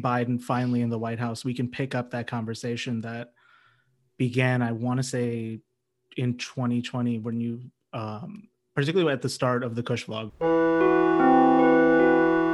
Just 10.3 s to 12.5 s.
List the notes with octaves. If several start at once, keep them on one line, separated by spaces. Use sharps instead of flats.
E3 B4
F#4
C4
B4
F#4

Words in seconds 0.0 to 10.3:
Biden finally in the White House, we can pick up that conversation that began, I want to say, in 2020 when you, um, particularly at the start of the Cushvlog,